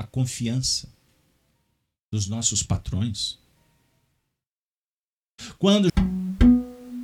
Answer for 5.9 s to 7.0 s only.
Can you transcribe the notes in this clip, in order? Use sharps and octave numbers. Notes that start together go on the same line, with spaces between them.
F#3
B3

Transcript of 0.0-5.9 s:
confiança dos nossos patrões. Quando